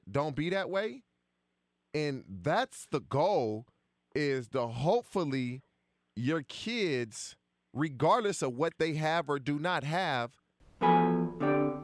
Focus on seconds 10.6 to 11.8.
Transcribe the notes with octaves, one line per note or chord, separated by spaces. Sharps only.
E2 F3 F#4 A4 G#5 B5
D3 C4 G4 D5 G5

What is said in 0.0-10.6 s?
Don't be that way. And that's the goal is to hopefully your kids, regardless of what they have or do not have,